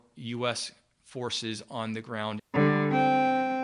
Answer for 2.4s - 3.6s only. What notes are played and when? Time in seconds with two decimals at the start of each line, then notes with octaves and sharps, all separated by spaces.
2.54 D3 G3
2.90 C4 G5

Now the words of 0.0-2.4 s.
U.S. forces on the ground